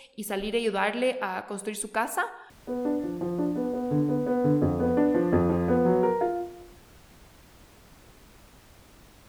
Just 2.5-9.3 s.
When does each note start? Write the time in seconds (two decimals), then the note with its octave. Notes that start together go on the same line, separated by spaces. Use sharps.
2.67 B3
2.85 D4
3.03 F3
3.21 F3
3.38 D4
3.56 B3
3.74 B3
3.91 D3
4.09 B3
4.26 B3
4.44 D3
4.62 F2
4.80 B3
4.97 D4
5.14 F3
5.33 F2
5.49 F3
5.68 B3
5.85 F#3
6.03 A#4
6.21 F4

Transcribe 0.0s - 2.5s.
y salir a ayudarle a construir su casa?